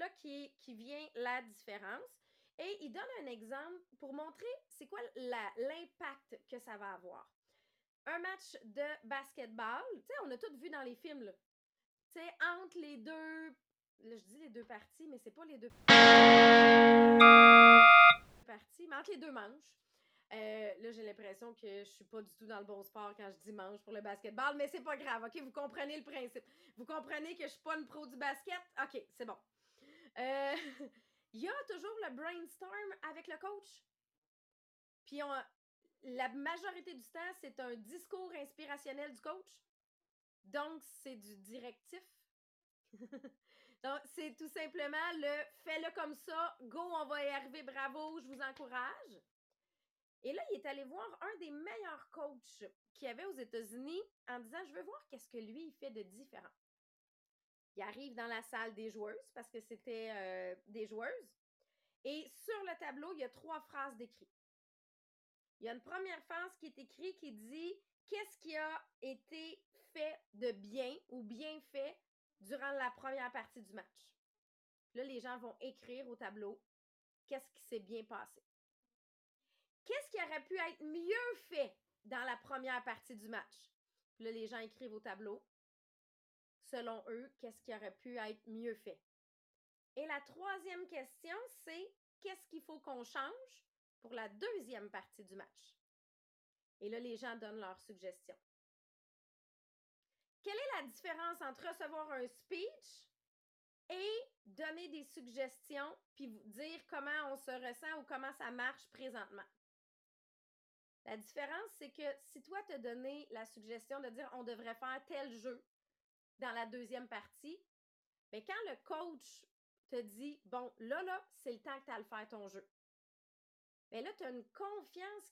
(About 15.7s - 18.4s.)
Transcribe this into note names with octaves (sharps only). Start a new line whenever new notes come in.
A#3 C#4
F5 D6 D#6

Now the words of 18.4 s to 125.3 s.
parties, mais entre les deux manches. Euh, là, j'ai l'impression que je suis pas du tout dans le bon sport quand je dis manche pour le basketball, mais c'est pas grave, ok? Vous comprenez le principe. Vous comprenez que je suis pas une pro du basket? Ok, c'est bon. Euh, il y a toujours le brainstorm avec le coach. Puis la majorité du temps, c'est un discours inspirationnel du coach. Donc, c'est du directif. Donc, c'est tout simplement le fais-le comme ça, go, on va y arriver, bravo, je vous encourage. Et là, il est allé voir un des meilleurs coachs qu'il y avait aux États-Unis en disant Je veux voir qu'est-ce que lui, il fait de différent. Il arrive dans la salle des joueuses parce que c'était euh, des joueuses. Et sur le tableau, il y a trois phrases décrites. Il y a une première phrase qui est écrite qui dit Qu'est-ce qui a été fait de bien ou bien fait durant la première partie du match? Là, les gens vont écrire au tableau Qu'est-ce qui s'est bien passé? Qu'est-ce qui aurait pu être mieux fait dans la première partie du match? là, les gens écrivent au tableau selon eux, qu'est-ce qui aurait pu être mieux fait. Et la troisième question, c'est qu'est-ce qu'il faut qu'on change pour la deuxième partie du match? Et là, les gens donnent leurs suggestions. Quelle est la différence entre recevoir un speech et donner des suggestions puis vous dire comment on se ressent ou comment ça marche présentement? La différence, c'est que si toi te donné la suggestion de dire on devrait faire tel jeu dans la deuxième partie, mais ben, quand le coach te dit bon, là, là, c'est le temps que tu as le faire ton jeu. Mais ben là, tu as une confiance